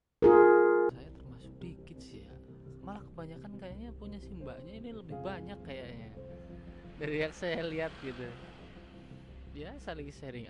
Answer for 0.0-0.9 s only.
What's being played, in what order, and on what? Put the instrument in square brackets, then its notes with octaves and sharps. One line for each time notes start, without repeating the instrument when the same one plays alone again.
[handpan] F4 G#4 A#4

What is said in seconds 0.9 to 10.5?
saya termasuk dikit sih ya. Malah kebanyakan kayaknya punya si mbaknya ini lebih banyak kayaknya. Dari yang saya lihat gitu ya saling sharing